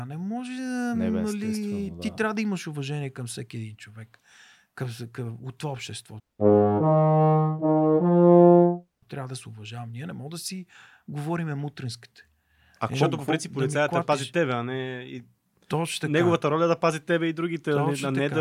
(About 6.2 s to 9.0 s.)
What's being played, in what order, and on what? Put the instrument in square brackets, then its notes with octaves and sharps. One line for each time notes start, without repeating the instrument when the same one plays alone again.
[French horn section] G#2
D#3
D#3
F3